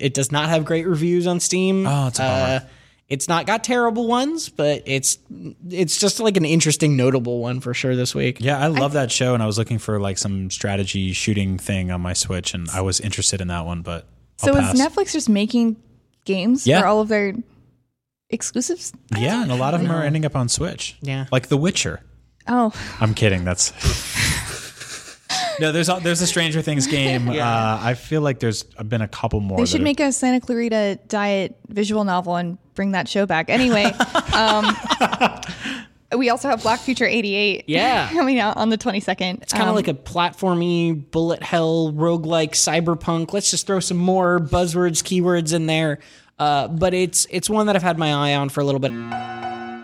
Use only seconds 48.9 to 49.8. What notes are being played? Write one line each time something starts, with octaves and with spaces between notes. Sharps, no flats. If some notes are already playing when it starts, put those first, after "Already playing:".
Already playing: A#2
F#5
F#5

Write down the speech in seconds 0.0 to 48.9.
It does not have great reviews on Steam. Oh, it's a bummer. It's not got terrible ones, but it's it's just like an interesting, notable one for sure this week. Yeah, I love that show, and I was looking for like some strategy shooting thing on my Switch, and I was interested in that one, but I'll So pass. is Netflix just making games Yeah. for all of their exclusives? Yeah, and a lot of them are ending up on Switch. Yeah. like The Witcher. Oh, I'm kidding. That's no. There's a, there's a Stranger Things game. uh, I feel like there's been a couple more. they should are- make a Santa Clarita Diet visual novel and bring that show back. Anyway, um, we also have Black Future '88. Yeah. coming out on the 22nd. It's kind of like a platformy, bullet hell, roguelike, cyberpunk. Let's just throw some more buzzwords, keywords in there. Uh, but it's it's one that I've had my eye on for a little bit.